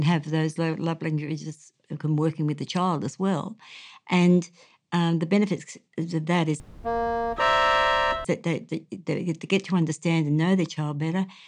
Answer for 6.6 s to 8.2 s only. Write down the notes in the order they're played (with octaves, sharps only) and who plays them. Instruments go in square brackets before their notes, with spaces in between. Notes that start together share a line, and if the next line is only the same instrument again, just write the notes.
[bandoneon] A#3
[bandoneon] C5 D5 A#5 [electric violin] E5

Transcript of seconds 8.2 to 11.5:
that they, they, they get to understand and know their child better,